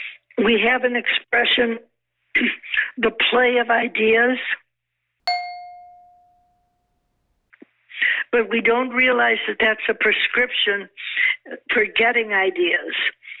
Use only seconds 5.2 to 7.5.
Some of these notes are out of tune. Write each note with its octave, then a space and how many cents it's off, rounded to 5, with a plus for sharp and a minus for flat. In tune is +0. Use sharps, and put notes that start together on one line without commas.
F5 +35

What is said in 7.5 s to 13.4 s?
but we don't realize that that's a prescription for getting ideas,